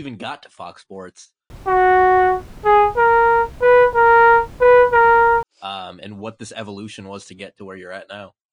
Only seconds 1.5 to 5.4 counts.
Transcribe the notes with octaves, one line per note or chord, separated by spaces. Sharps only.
F#4
G#4
A#4
B4
A#4
B4
A#4